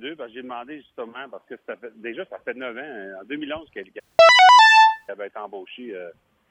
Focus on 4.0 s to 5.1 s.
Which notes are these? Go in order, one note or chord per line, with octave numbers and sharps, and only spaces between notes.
E5
B5
F#5
B5
A5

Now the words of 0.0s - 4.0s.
deux, parce que j'ai demandé justement, parce que ça fait, déjà, ça fait 9 ans, hein, en 2011 qu'il